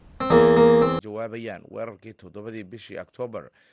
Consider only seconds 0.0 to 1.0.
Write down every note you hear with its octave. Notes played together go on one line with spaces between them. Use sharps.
C4
E2 E3 A#3
A#3
C4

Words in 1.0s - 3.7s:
jawaabayaan weerarkii toddobadii bishii oktoobar